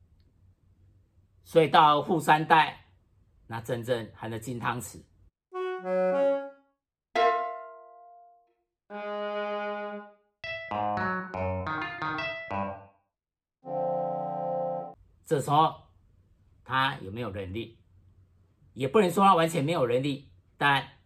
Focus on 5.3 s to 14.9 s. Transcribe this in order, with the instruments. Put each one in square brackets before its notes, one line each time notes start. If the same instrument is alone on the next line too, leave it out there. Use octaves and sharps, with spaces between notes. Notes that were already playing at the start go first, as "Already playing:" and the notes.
[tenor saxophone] F#4
F#3
C#4
[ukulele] F4 A#4 E5 F5
[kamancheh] G#3
[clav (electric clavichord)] E5
G#2
F#3
F#2
D#3
F4
D#3
E5
G2
[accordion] D3 F3 C4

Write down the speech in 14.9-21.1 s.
这时候，他有没有能力？也不能说他完全没有能力，但